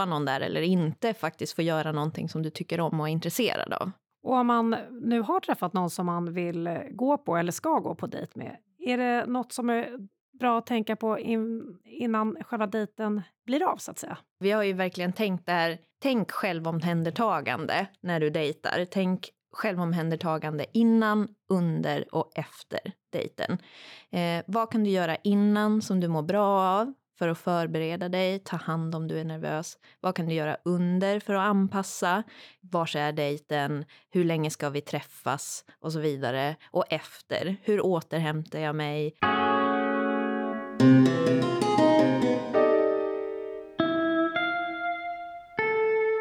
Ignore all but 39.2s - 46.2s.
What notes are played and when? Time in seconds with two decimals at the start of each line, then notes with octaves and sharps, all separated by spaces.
39.23 A3 C#4 F#4 G#4
40.80 C3
41.06 E3
41.26 C3
41.42 F4
41.61 G#4
41.78 D#4
41.99 C3
42.22 B3
42.53 D#4 G4 A4 D5 D#5
43.80 E4
44.36 F5
45.59 A4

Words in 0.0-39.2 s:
någon där eller inte, faktiskt får göra någonting som du tycker om och är intresserad av. Och om man nu har träffat någon som man vill gå på eller ska gå på dejt med, är det något som är bra att tänka på in, innan själva dejten blir av, så att säga? Vi har ju verkligen tänkt det här, tänk självomhändertagande när du dejtar. Tänk självomhändertagande innan, under och efter dejten. Eh, vad kan du göra innan som du mår bra av för att förbereda dig, ta hand om du är nervös? Vad kan du göra under för att anpassa? Var är dejten? Hur länge ska vi träffas? Och så vidare. Och efter, hur återhämtar jag mig?